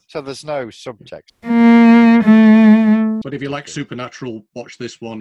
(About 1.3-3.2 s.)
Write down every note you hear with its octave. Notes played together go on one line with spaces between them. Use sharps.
A#3
A3